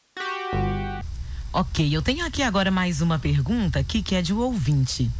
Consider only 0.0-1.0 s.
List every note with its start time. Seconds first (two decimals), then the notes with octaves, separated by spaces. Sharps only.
0.17 F#4 G4
0.53 G1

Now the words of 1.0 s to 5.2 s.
Ok, eu tenho aqui agora mais uma pergunta aqui que é de um ouvinte.